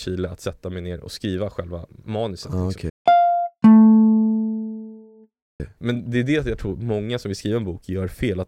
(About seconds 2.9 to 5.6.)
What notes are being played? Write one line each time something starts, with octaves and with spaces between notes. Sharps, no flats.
F5
A3